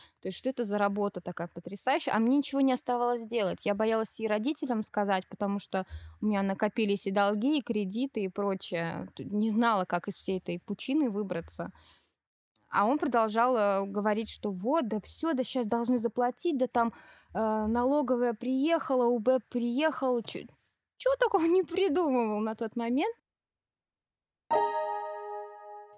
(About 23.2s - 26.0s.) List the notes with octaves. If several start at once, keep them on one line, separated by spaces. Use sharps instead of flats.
G#4 D#5 A#5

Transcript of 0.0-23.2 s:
То есть что это за работа такая потрясающая? А мне ничего не оставалось делать. Я боялась и родителям сказать, потому что у меня накопились и долги, и кредиты, и прочее. Не знала, как из всей этой пучины выбраться. А он продолжал э, говорить, что вот, да все, да сейчас должны заплатить, да там э, налоговая приехала, УБ приехал. Чего такого не придумывал на тот момент.